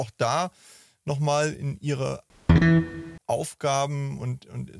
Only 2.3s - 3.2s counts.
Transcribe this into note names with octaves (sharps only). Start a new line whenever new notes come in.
E2
C#3
E3